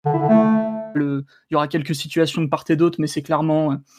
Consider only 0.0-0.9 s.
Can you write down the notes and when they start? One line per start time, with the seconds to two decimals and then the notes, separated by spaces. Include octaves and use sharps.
0.06 D3
0.13 E4
0.21 D3
0.29 A3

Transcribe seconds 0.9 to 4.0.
Le, il y aura quelques situations de part et d'autre, mais c'est clairement euh,